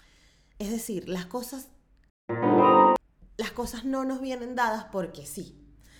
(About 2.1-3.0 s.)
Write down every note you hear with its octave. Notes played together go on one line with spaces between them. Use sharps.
A#2
G1 B3 D4 D#4
C4 A#5 B5 D#6